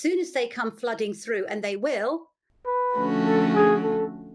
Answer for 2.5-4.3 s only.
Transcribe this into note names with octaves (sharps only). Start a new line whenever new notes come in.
B4
D3 F3 A3 C#4 F#4
A4
G#4
A4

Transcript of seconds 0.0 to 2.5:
soon as they come flooding through, and they will,